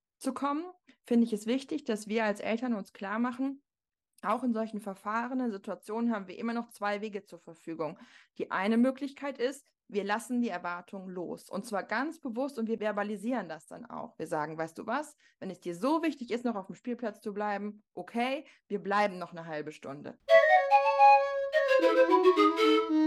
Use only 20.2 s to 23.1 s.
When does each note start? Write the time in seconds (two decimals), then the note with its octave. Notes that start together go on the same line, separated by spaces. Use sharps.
20.28 C#5 E5
20.43 D#5
20.48 F#5
20.56 C#5
20.70 C#5 G#5
20.84 A5
20.97 G#5
21.52 C#5 D#5
21.67 C5 C#5
21.81 E4 C5
21.87 A4
21.95 E4 C5
22.09 E4 F#4
22.23 E4 F#4
22.36 D#4 G#4
22.49 E4
22.57 A4
22.63 D#4
22.76 E4
22.89 D#4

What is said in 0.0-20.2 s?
zu kommen, finde ich es wichtig, dass wir als Eltern uns klar machen, auch in solchen verfahrenen Situationen haben wir immer noch zwei Wege zur Verfügung. Die eine Möglichkeit ist, wir lassen die Erwartung los. Und zwar ganz bewusst und wir verbalisieren das dann auch. Wir sagen, weißt du was, wenn es dir so wichtig ist, noch auf dem Spielplatz zu bleiben, okay, wir bleiben noch eine halbe Stunde.